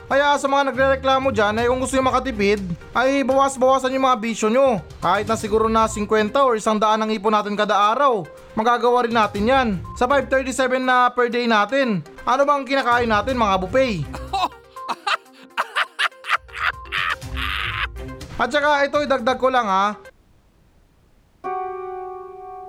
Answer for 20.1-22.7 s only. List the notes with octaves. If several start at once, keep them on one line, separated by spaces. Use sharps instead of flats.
F#4 G4 F#5